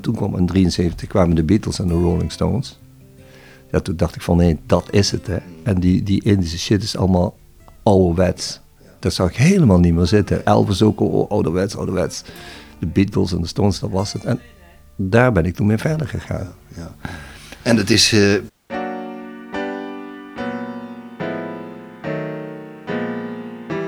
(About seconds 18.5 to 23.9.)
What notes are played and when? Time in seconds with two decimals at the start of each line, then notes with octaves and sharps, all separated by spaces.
18.70 F#3 A#3 D4 F#4
19.53 G3 B3 D4 G4
20.36 A#2 F#3 B3
21.20 A2 F3 G#3 B3 E4
22.04 D#3 F#3 A3
22.87 A#2 F3 G#3 B3
23.70 E3 G3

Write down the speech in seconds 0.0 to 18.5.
toen kwam in 73 kwamen de Beatles en de Rolling Stones. Ja, toen dacht ik van nee, dat is het. Hè. En die, die Indische shit is allemaal ouderwets. Dat zag ik helemaal niet meer zitten. Elvis ook al ouderwets, ouderwets. De Beatles en de Stones, dat was het. En daar ben ik toen mee verder gegaan. Ja. En dat is, eh,